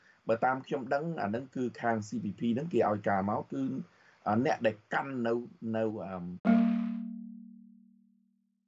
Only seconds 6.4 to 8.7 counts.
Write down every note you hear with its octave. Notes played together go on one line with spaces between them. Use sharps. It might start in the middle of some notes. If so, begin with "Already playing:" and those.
G3 A#3